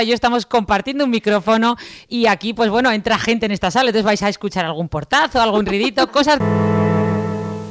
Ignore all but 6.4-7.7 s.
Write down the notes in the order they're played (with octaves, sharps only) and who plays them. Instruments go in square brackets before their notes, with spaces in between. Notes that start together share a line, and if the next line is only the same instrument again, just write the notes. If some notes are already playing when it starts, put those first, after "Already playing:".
Already playing: [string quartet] G#2 E3 A4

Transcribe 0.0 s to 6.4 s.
y yo, estamos compartiendo un micrófono y aquí, pues bueno, entra gente en esta sala. Entonces vais a escuchar algún portazo, algún ridito, cosas